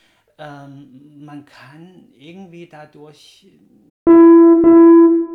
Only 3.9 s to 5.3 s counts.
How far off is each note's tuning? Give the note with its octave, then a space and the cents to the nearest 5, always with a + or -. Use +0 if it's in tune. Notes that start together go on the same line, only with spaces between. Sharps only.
E4 +25
E4 +25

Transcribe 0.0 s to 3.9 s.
ähm, man kann irgendwie dadurch